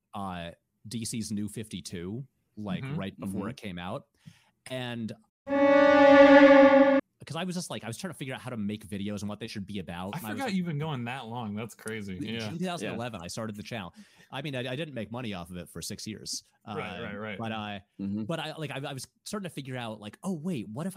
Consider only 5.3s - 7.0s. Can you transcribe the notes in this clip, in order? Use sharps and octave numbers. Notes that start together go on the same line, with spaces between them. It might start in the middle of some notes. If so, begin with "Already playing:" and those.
C#4 D4